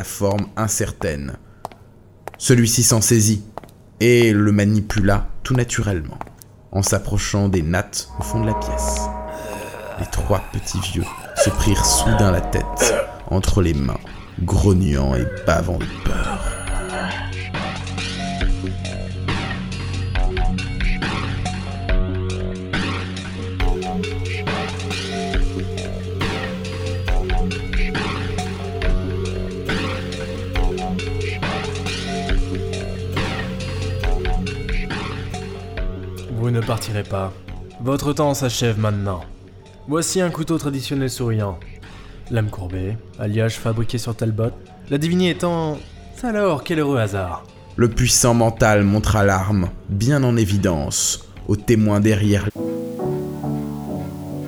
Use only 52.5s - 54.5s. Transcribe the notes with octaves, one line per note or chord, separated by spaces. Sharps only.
A2 E3 B3
D2 D3 F#3 D4 F#4
D2 D3 A3
F#2 D3 F#3
D3 F#3 B3